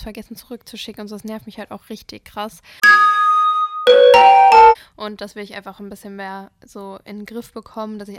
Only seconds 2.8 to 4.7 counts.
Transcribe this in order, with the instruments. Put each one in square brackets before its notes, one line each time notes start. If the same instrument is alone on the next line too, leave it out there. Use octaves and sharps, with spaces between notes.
[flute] D#6 [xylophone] G#6
[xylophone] B4 [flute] C#5
[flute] G5 [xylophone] A#5
[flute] A#4 [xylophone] A5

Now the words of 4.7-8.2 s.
Und das will ich einfach ein bisschen mehr so in den Griff bekommen, dass ich